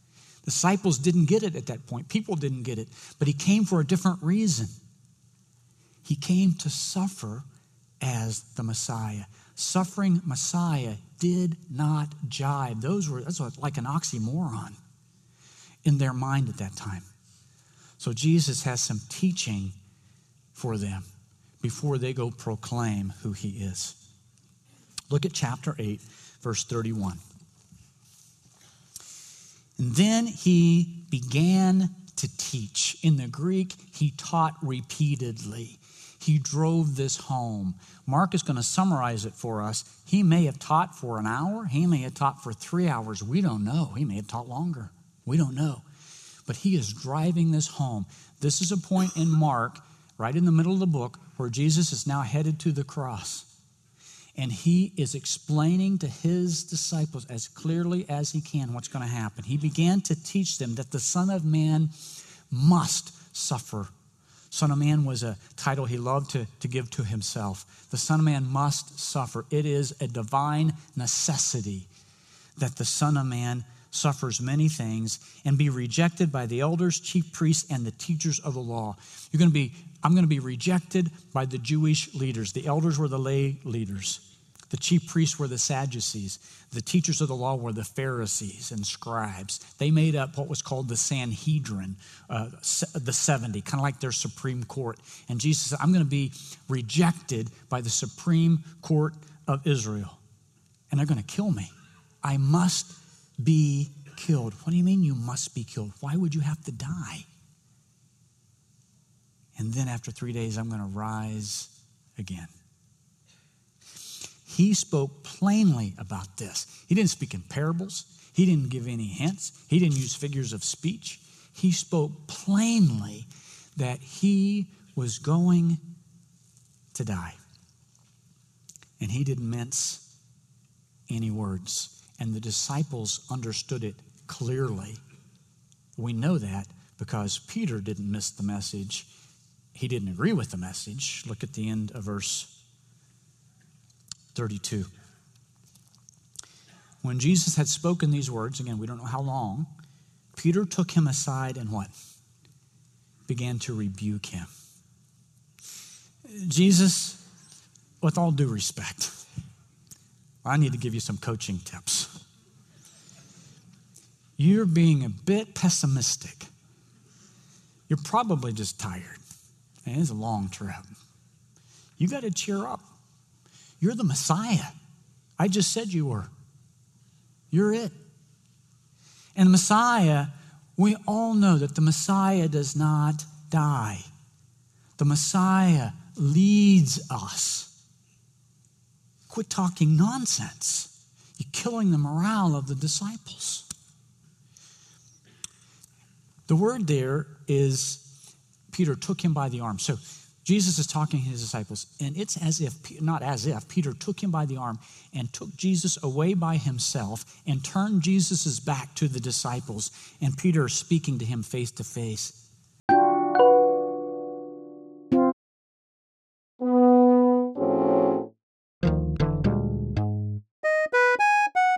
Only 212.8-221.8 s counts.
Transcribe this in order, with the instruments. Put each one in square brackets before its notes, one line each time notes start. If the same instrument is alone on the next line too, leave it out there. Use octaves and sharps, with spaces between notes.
[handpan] D4 F4 F#4 [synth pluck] G5
[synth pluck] B4 F#5
[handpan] C4 F4
[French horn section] B3
A2 F3 C4 C#4 F#4 G#4
[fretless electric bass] D2 D#3 F3
F1 D3 E3
D2 A#2 G3 G#3
G#2
[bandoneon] D#5
B4
G#5
F#5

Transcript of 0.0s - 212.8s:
Disciples didn't get it at that point, people didn't get it, but he came for a different reason. He came to suffer as the Messiah. Suffering Messiah did not jibe. Those were that's like an oxymoron in their mind at that time. So Jesus has some teaching for them before they go proclaim who he is. Look at chapter 8, verse 31. And then he began to teach. In the Greek, he taught repeatedly. He drove this home. Mark is going to summarize it for us. He may have taught for an hour, he may have taught for three hours. We don't know. He may have taught longer. We don't know. But he is driving this home. This is a point in Mark, right in the middle of the book, where Jesus is now headed to the cross. And he is explaining to his disciples as clearly as he can what's going to happen. He began to teach them that the Son of Man must suffer Son of Man was a title he loved to, to give to himself. The Son of Man must suffer. It is a divine necessity that the Son of Man suffers many things and be rejected by the elders, chief priests, and the teachers of the law. You're going to be, I'm going to be rejected by the Jewish leaders. The elders were the lay leaders. The chief priests were the Sadducees. The teachers of the law were the Pharisees and scribes. They made up what was called the Sanhedrin, uh, the 70, kind of like their Supreme Court. And Jesus said, I'm going to be rejected by the Supreme Court of Israel, and they're going to kill me. I must be killed. What do you mean you must be killed? Why would you have to die? And then after three days, I'm going to rise again. He spoke plainly about this. He didn't speak in parables, he didn't give any hints, he didn't use figures of speech. He spoke plainly that he was going to die. And he didn't mince any words. And the disciples understood it clearly. We know that because Peter didn't miss the message. He didn't agree with the message. Look at the end of verse 32. When Jesus had spoken these words, again, we don't know how long, Peter took him aside and what? Began to rebuke him. Jesus, with all due respect, I need to give you some coaching tips. You're being a bit pessimistic. You're probably just tired. it's a long trip. You got to cheer up. You're the Messiah. I just said you were. You're it. And the Messiah, we all know that the Messiah does not die. The Messiah, leads us. Quit talking nonsense. You're killing the morale of the disciples. The word there is Peter took him by the arm. So Jesus is talking to his disciples, and it's as if, not as if, Peter took him by the arm and took Jesus away by himself and turned Jesus' back to the disciples. And Peter is speaking to him face to face.